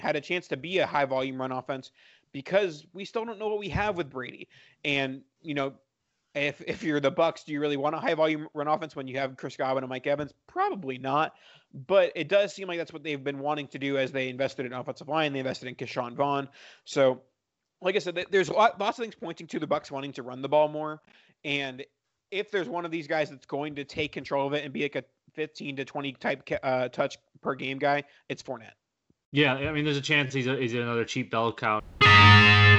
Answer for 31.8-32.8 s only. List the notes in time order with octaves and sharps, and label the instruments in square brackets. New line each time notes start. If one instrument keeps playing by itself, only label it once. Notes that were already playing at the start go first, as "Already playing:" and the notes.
[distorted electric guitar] G#4 A#5